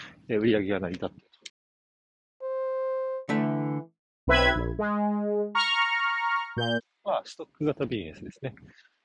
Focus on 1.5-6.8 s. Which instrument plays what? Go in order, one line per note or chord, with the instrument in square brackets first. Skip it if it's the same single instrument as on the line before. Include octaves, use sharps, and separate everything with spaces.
[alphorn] C5
[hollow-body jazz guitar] D3 A3 E5 [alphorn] E3
[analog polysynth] B1 C4 B4 E5 B5 G#6
A#1
G#3
A#5 C#6 F6
A#2 G6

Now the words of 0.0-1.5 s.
えー、売り上げが成り立っている